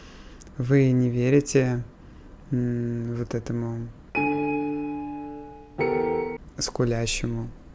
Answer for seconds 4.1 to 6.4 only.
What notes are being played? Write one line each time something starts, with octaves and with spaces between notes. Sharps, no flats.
D3 G#5 D#7
E2 G4 A4 A#4 C#7